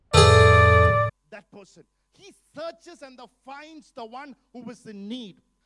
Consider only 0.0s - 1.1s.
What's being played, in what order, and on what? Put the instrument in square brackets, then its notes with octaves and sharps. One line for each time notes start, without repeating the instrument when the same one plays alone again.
[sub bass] F2 [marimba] A2 B4 [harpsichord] A3 G#4 [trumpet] D5